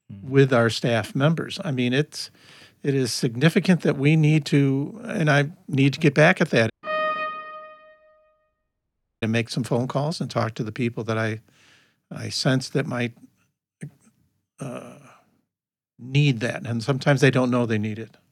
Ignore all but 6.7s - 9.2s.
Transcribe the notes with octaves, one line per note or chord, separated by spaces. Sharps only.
D#5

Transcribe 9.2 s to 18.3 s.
and make some phone calls and talk to the people that I I sense that might uh, need that, and sometimes they don't know they need it.